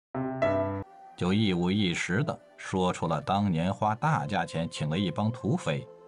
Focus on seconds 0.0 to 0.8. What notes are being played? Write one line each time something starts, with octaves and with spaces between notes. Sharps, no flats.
C3
G2 E5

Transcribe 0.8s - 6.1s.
就一五一十的说出了当年花大价钱请了一帮土匪。